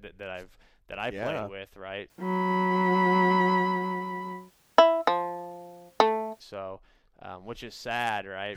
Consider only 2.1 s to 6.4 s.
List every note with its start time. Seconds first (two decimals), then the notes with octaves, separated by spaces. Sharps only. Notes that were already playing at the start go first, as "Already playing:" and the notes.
2.21 F#3 B5
4.78 E4
5.07 F3
6.00 A3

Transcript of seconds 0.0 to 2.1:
That, that I've that I Yeah. played with, right?